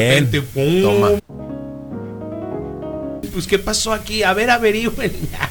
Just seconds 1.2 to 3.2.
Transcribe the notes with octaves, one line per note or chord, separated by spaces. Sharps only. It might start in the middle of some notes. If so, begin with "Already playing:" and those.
C#2 B2 G#3
D#4
C#4
G#2 F#3 A#3
D#4
E4
F#4
C#2 C#3 E3 G#3 G#4
F#4
D#4
D#4
C#4